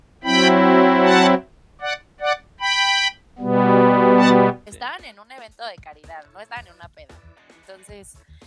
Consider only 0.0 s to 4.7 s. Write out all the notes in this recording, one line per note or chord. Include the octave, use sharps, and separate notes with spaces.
F#3 C4 E4 G5 B5
F#5 A5
D5 F#5
D5 F#5
G5 B5
B2 G3 B3
F#5 A5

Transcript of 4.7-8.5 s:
estaban en un evento de caridad, no estaban en una peda. Entonces,